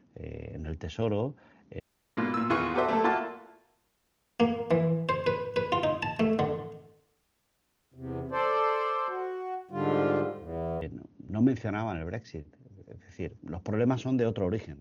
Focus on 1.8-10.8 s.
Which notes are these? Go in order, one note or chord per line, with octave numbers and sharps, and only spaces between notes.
G#2 B2 A#3 F4
A#2 E6
E2 D#3 F4 G#4 B4 C#6
F#4 G4 A4 B4 C5 E5
A3 A#3 A4
A#3 F4 F#4 A#4 E5 A5
A#3
E3
C5
B4
B4
F4
D#4
A5
A3
D3
E2 C3
A4 C5 D5
F#4
G#2 D3 G3 F4
E2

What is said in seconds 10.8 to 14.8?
no mencionaban el Brexit. Es decir, los problemas son de otro origen.